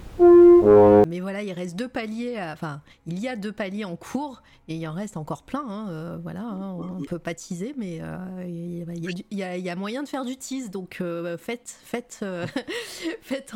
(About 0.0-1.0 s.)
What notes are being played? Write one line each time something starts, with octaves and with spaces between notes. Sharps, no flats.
F4
G#2